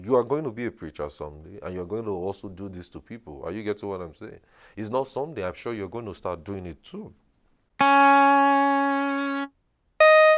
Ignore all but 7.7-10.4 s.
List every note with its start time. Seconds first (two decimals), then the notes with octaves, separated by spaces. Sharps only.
7.81 C#4
10.00 D#5